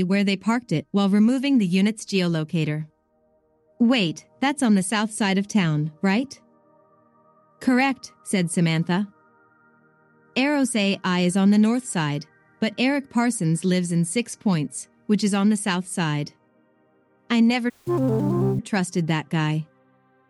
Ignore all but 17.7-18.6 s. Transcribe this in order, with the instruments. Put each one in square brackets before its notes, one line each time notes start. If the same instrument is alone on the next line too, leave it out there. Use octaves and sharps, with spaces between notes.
[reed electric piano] C3 [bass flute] F4
[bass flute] C4
[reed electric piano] C3
[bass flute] A3
[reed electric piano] G3 [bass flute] D4
[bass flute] F4
[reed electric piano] C3
[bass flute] G4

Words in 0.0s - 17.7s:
where they parked it while removing the unit's geolocator. Wait, that's on the south side of town, right? Correct, said Samantha. Eros AI is on the north side, but Eric Parsons lives in Six Points, which is on the south side. I never